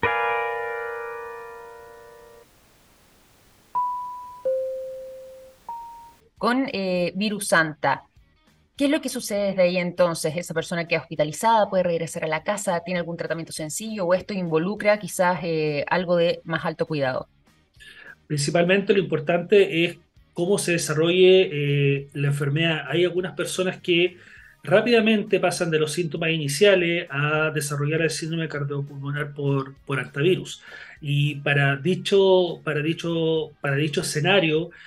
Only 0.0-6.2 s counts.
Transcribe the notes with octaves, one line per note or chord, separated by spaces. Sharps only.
A#4 B4 D5 F5 G#5
B5
C5
A#5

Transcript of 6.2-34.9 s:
con virus santa. ¿Qué es lo que sucede desde ahí entonces? ¿Esa persona queda hospitalizada? ¿Puede regresar a la casa? ¿Tiene algún tratamiento sencillo? ¿O esto involucra quizás algo de más alto cuidado? Principalmente lo importante es cómo se desarrolle eh, la enfermedad. Hay algunas personas que rápidamente pasan de los síntomas iniciales a desarrollar el síndrome cardiopulmonar por, por antivirus. Y para dicho, para dicho, para dicho escenario,